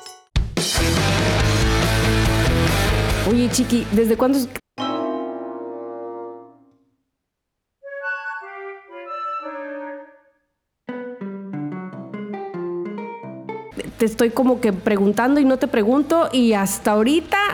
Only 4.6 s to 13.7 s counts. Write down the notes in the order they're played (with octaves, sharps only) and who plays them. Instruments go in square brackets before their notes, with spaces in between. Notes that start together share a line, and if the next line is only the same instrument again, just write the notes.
[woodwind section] A#2 [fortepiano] C4 [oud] C#4 D#4 E4 [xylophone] G#5 C6 E6
[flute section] C#5
A5 C#6 F#6 G#6
G4 F5
F4 C#5 B5
D5 E6
D4 D#4 C#5
[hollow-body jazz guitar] B3
G3
D3
F#3
C2
G#3
G4
F3
G#3
A#4
C2
A4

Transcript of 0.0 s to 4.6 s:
Oye, Chiqui, ¿desde cuándo